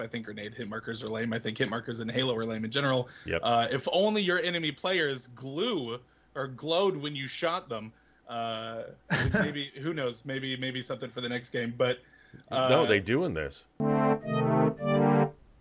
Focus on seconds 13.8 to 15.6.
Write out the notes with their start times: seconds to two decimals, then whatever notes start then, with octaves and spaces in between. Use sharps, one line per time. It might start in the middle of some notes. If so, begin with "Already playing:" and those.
Already playing: D3 A3 C4
14.23 C3 D#3 A3 D#5
14.79 D3 G3 A#3 D5